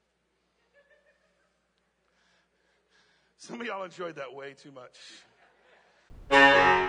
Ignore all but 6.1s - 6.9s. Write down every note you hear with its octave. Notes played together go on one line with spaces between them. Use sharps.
C#3
F#2